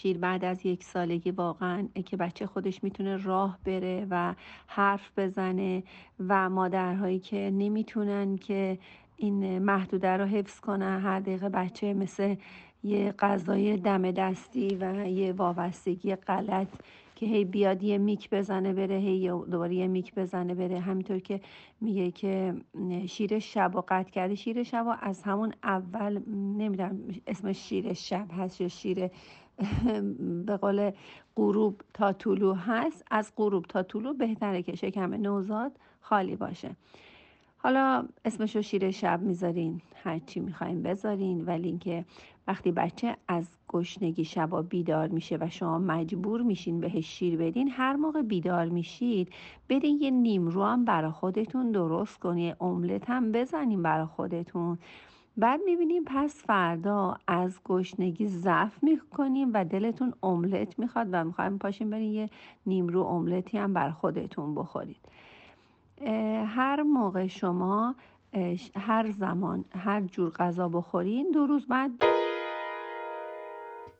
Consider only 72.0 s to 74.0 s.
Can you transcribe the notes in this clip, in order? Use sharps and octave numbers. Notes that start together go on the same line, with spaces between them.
F4 G#4 A#4 B4 D#5